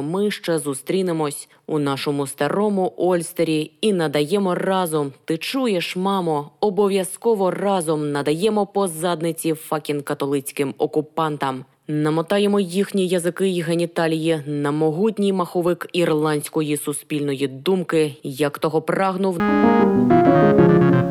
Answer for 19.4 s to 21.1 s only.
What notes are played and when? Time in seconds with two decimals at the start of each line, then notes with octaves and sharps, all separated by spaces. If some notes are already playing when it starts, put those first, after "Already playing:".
Already playing: G#3
19.48 D4
19.63 A#3
19.79 G3
19.95 B2
20.10 E3 F4
20.25 E3 C#4
20.35 D#3
20.42 G#3
20.58 C#3 F3
20.69 D3
20.74 F4
20.81 C#3
20.89 C3 C#4